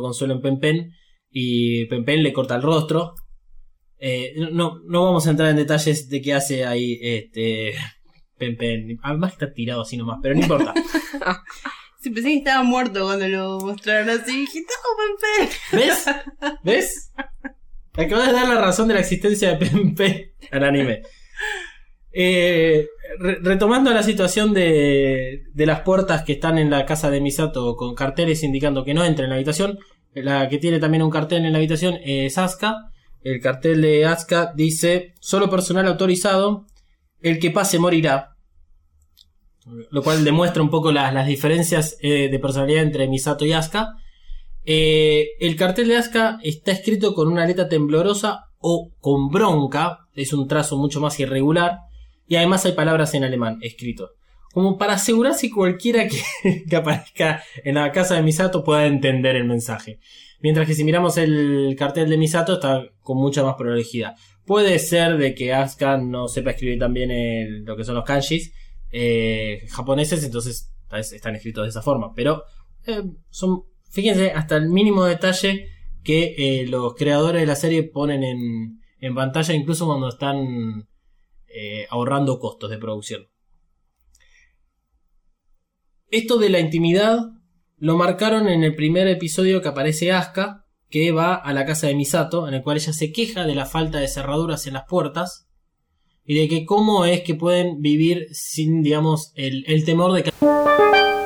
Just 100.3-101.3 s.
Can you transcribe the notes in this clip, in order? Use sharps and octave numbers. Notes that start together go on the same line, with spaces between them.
D4
D5
G#4
G5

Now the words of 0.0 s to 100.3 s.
consuelo en Pen Pen y Pen Pen le corta el rostro. Eh, no, no vamos a entrar en detalles de qué hace ahí este Pen Pen. Además está tirado así nomás, pero no importa. Sí, pensé que estaba muerto cuando lo mostraron así. Dije, no, Pepe. ¿Ves? ¿Ves? Acabas de dar la razón de la existencia de Pen al anime. Eh, re- retomando la situación de, de las puertas que están en la casa de Misato con carteles indicando que no entre en la habitación, la que tiene también un cartel en la habitación es Asuka. El cartel de Asuka dice: Solo personal autorizado, el que pase morirá. Lo cual demuestra un poco las, las diferencias eh, de personalidad entre Misato y Asuka. Eh, el cartel de Asuka está escrito con una letra temblorosa o con bronca, es un trazo mucho más irregular, y además hay palabras en alemán escrito. Como para asegurarse que cualquiera que, que aparezca en la casa de Misato pueda entender el mensaje. Mientras que si miramos el cartel de Misato está con mucha más prolejidad. Puede ser de que Asuka no sepa escribir también el- lo que son los kanjis eh, japoneses, entonces están escritos de esa forma. Pero eh, son, fíjense, hasta el mínimo detalle que eh, los creadores de la serie ponen en, en pantalla, incluso cuando están eh, ahorrando costos de producción. Esto de la intimidad lo marcaron en el primer episodio que aparece Asuka, que va a la casa de Misato, en el cual ella se queja de la falta de cerraduras en las puertas y de que cómo es que pueden vivir sin, digamos, el, el temor de que